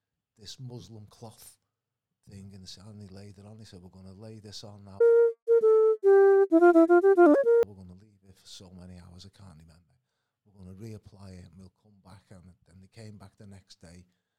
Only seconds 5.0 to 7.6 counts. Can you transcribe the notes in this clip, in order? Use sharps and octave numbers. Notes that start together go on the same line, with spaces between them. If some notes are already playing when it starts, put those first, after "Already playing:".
Already playing: A#4
A#4
A4
G4
E4
F4
E4
F4
G4
F4
D4
C#5
A#4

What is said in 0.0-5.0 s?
this muslin cloth thing in the sun. And they laid it on. They said, we're going to lay this on now.